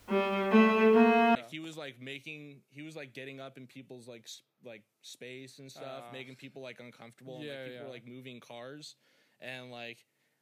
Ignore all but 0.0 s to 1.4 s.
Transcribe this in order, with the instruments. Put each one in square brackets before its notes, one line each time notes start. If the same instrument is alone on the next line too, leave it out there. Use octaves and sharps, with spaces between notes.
[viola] G3
A3
A#3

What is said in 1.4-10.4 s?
like he was like making, he was like getting up in people's like s- like space and stuff, Ah. making people like uncomfortable. and Yeah, like people yeah. were like moving cars, and like